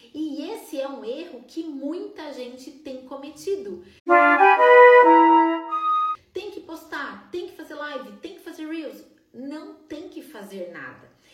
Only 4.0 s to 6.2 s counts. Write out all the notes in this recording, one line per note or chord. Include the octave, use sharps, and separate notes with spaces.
D4 F4
G4 G#5 B5
B4 D#5 B5
E4 A#5
D#6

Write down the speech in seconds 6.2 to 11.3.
Tem que postar, tem que fazer live, tem que fazer reels. Não tem que fazer nada.